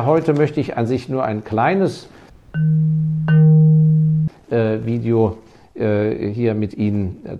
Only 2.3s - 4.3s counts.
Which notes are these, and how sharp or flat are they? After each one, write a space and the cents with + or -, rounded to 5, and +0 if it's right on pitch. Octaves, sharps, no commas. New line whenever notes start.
D#3 +10
D#3 +5